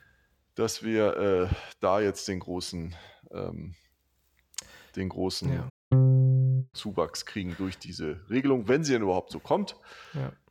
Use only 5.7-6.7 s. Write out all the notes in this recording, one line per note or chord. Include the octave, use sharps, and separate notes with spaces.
C3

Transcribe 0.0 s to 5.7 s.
dass wir äh, da jetzt den großen, ähm, den großen ja.